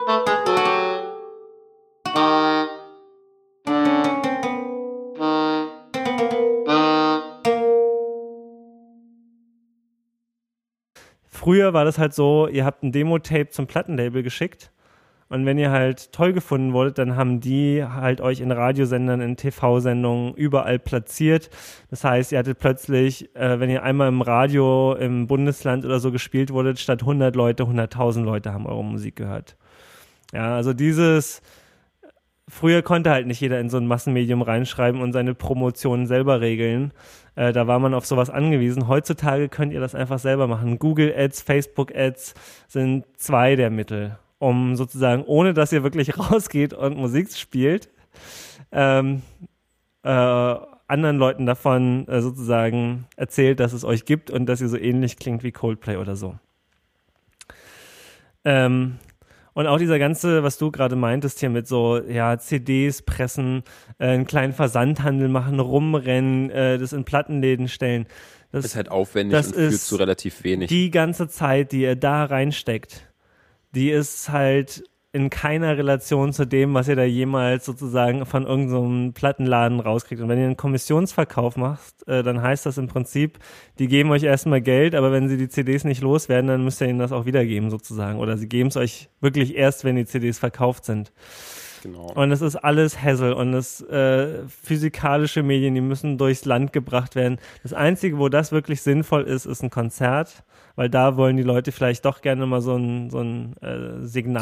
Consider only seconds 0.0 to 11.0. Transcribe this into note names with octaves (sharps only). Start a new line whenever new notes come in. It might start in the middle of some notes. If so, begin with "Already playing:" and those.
Already playing: B4
A3
G#3 G#4
F#3 A4
F#4
G4
F#4
D#3 G4
D3 D4
C#4
C#4
C4
B3
D#3
C4
B3
A#3
B3
D#3
A#3